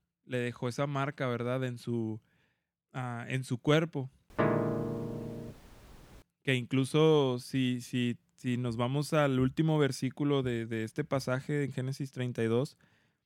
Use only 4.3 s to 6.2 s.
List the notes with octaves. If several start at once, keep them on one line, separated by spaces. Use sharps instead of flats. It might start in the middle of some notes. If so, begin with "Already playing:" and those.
A#2 D3 D#3 G#3 E4